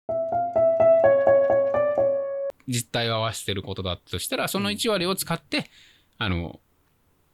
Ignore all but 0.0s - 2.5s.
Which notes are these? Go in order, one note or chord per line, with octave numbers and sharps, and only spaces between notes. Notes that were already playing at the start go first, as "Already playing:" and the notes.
E5
F5
E5
E5
C#5
C#5
C#5
D5
C#5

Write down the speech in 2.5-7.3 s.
実態を合わせてることだとしたら、その1割を使って、あの、